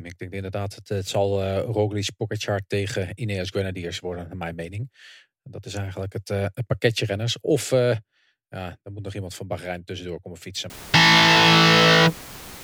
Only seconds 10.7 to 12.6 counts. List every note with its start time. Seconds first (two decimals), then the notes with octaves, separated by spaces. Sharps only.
10.94 E3 A4